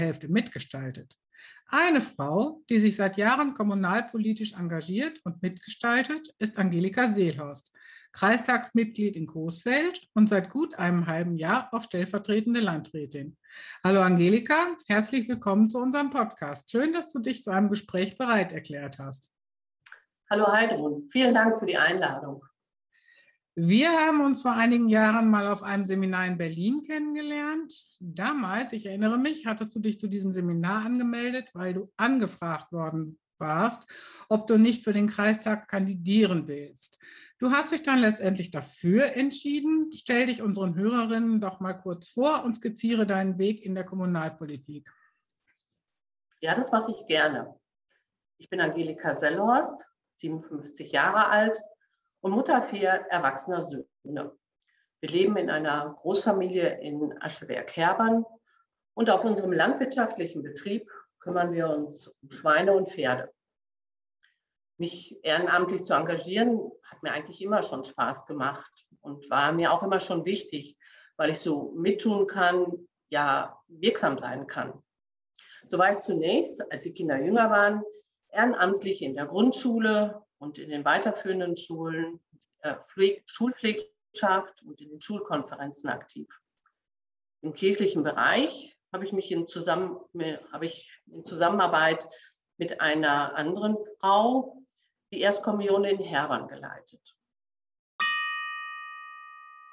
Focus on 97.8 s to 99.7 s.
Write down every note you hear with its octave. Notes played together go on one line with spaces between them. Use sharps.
D6 D#6 A#6 D#7 F#7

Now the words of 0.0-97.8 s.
Hälfte mitgestaltet. Eine Frau, die sich seit Jahren kommunalpolitisch engagiert und mitgestaltet, ist Angelika Seelhorst, Kreistagsmitglied in Coesfeld und seit gut einem halben Jahr auch stellvertretende Landrätin. Hallo Angelika, herzlich willkommen zu unserem Podcast. Schön, dass du dich zu einem Gespräch bereit erklärt hast. Hallo Heidrun, vielen Dank für die Einladung. Wir haben uns vor einigen Jahren mal auf einem Seminar in Berlin kennengelernt. Damals, ich erinnere mich, hattest du dich zu diesem Seminar angemeldet, weil du angefragt worden warst, ob du nicht für den Kreistag kandidieren willst. Du hast dich dann letztendlich dafür entschieden. Stell dich unseren Hörerinnen doch mal kurz vor und skizziere deinen Weg in der Kommunalpolitik. Ja, das mache ich gerne. Ich bin Angelika Sellhorst, 57 Jahre alt und Mutter vier erwachsener Söhne. Wir leben in einer Großfamilie in Ascheberg-Herbern und auf unserem landwirtschaftlichen Betrieb kümmern wir uns um Schweine und Pferde. Mich ehrenamtlich zu engagieren, hat mir eigentlich immer schon Spaß gemacht und war mir auch immer schon wichtig, weil ich so mittun kann, ja, wirksam sein kann. So war ich zunächst, als die Kinder jünger waren, ehrenamtlich in der Grundschule und in den weiterführenden Schulen, äh, Schulpflegschaft und in den Schulkonferenzen aktiv. Im kirchlichen Bereich habe ich mich in, Zusammen habe ich in Zusammenarbeit mit einer anderen Frau die Erstkommunion in Herbern geleitet.